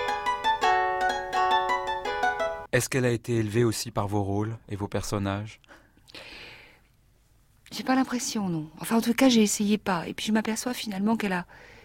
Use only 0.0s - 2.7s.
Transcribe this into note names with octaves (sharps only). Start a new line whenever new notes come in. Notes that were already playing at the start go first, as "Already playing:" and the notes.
Already playing: G#4 B4 D5
G#5
B5
A5
F#4 A4 C#5 G#5
F#5
G#5
F#4 A4 C#5 G#5
A5
B5
A5
G#4 B4 D5 G#5
F#5
E5